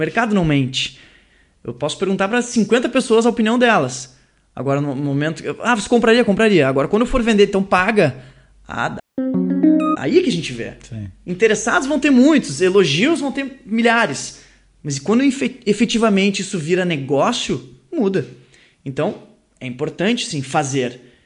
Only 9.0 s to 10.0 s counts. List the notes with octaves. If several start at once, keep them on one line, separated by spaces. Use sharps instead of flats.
C4
F#3
C#4
D#4
D#6